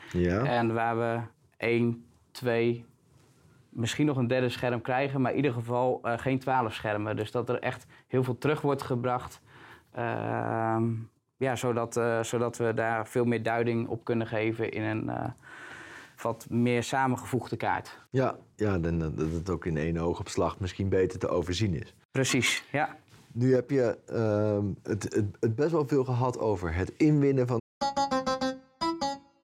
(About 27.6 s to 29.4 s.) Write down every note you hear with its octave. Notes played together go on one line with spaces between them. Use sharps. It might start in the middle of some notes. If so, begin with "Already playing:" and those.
C#4
C#4
C4
C4
C4
E4
C#4